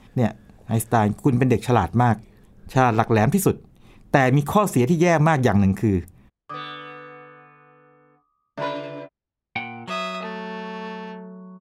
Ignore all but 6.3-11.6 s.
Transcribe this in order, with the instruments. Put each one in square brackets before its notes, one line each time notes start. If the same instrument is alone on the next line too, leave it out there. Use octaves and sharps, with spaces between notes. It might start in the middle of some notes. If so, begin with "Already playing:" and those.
[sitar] D3 B3 [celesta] D6 D#6
[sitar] C#3 F4 B4 [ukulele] D4 B5 [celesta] E5
[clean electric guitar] A#2 F#5 G5
[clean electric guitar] F#3 [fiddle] E5 D#6
[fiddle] A3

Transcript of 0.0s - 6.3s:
เนี่ยไอน์สไตน์คุณเป็นเด็กฉลาดมากฉลาดหลักแหลมที่สุดแต่มีข้อเสียที่แย่มากอย่างหนึ่งคือ